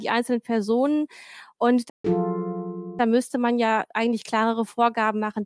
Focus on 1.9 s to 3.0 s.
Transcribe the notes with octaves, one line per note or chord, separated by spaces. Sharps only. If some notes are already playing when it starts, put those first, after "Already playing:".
F3 F#3 F4 G#4 A4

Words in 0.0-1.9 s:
die einzelnen Personen und